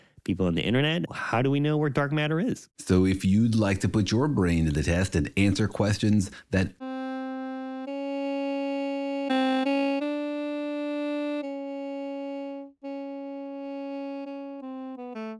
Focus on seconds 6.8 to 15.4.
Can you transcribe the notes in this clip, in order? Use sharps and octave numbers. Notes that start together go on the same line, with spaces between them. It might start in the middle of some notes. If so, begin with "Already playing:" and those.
Already playing: C4
C#4
C4
C#4
D4
C#4
C#4
C#4
C4
B3
A3